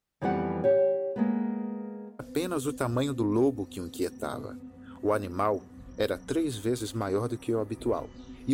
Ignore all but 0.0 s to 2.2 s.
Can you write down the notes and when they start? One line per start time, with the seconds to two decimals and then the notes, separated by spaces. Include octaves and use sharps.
0.21 F2 E3 F3 G3 B3 F#5
0.64 G4 C#5
1.16 G#3 A#3 B3